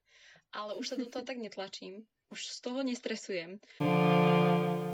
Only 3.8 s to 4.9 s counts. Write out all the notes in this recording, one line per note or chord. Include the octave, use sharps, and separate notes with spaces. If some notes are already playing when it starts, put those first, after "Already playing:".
Already playing: D3 F3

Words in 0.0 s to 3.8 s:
Ale už sa do toho tak netlačím. Už z toho nestresujem.